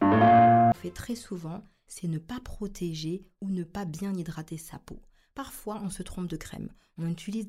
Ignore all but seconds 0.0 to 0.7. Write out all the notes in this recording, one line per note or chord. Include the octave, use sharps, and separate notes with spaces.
G2
A2
A#2 F5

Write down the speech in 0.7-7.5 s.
fait très souvent, c'est ne pas protéger ou ne pas bien hydrater sa peau. Parfois, on se trompe de crème. On utilise